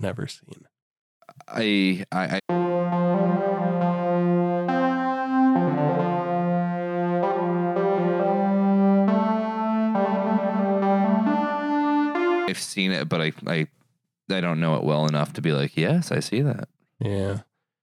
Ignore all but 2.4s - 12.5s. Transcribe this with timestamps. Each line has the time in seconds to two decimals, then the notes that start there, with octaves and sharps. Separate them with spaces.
2.49 F3
2.92 F3
3.14 G3
3.26 F3
3.36 G3
3.58 F3
3.81 F3
4.68 C4
5.55 F3
5.67 D3
5.77 D3
5.89 F3
5.99 F3
7.23 G3
7.32 F3
7.76 G3
7.98 F3
8.19 G3
9.08 A3
9.95 G3
10.05 A3
10.17 G3
10.27 A3
10.38 G3
10.49 A3
10.59 G3
10.82 G3
11.04 A3
11.26 D4
12.15 F4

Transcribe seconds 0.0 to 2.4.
never seen. I, I